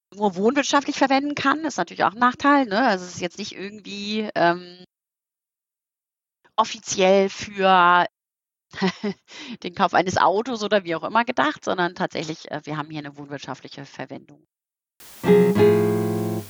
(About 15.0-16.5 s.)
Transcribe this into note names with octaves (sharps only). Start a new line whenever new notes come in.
C3 F3 F#3 G#4
A2 F3 F4 G#4